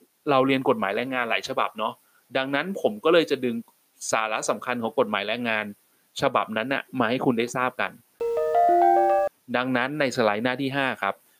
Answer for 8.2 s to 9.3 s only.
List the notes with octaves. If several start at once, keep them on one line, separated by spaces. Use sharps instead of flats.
A#4
D#5
F5
F4
G5
D5
D5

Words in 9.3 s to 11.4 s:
ดังนั้นในสไลด์หน้าที่ 5 ครับ